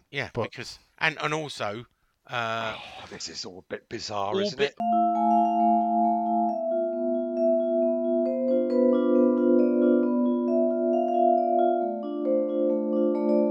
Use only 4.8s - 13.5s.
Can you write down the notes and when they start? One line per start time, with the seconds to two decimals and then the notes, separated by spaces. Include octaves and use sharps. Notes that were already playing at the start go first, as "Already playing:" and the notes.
Already playing: A3 F5
4.92 E4
5.15 A3 G#5
5.31 F5
5.38 E4
5.45 F5
5.60 A3
5.81 E4
6.04 A3
6.26 E4
6.49 B3 E5
6.71 F4
6.93 B3
7.14 F4
7.37 B3 E5
7.60 F4
7.82 B3
8.04 F4
8.26 B3 C5
8.48 D4 F4 C5
8.70 B3 B4
8.93 D4 F4
9.15 B3
9.37 D4 F4
9.59 B3 D5
9.82 D4 F4
10.03 B3
10.26 F4
10.48 B3 E5
10.70 F4
10.92 B3 F5
11.08 F5
11.14 F4 E5
11.37 B3 D5
11.59 F4
11.81 A3
12.03 D4 F4
12.25 A3 C5
12.49 D4 F4
12.70 A3
12.93 D4 F4
13.15 A3 D5
13.29 D5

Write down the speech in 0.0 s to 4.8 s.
yeah, but because and and also. Uh, Oh, this is all a bit bizarre, Orbit, isn't it?